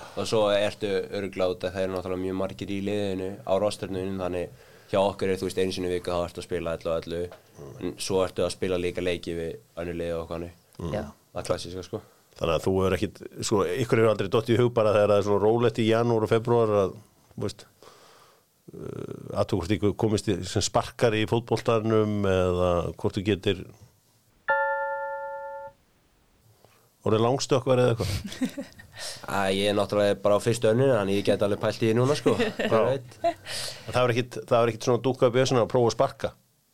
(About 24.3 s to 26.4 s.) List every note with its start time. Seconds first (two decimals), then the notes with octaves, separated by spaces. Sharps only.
24.48 C#5 A5 F6 A6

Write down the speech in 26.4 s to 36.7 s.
orðið langstökkvar eða eitthvað. Æ, ég er náttúrulega bara á fyrstu önnu þannig ég get alveg pælt í því núna sko. Það er ekkit, það er ekkit svona dúka upp í össuna að prófa að sparka.